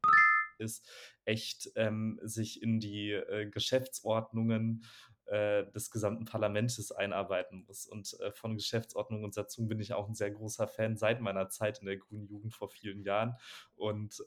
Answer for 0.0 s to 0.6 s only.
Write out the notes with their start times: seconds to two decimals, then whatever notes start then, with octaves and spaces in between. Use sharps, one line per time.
0.04 D#6
0.08 E6
0.13 A6
0.17 C7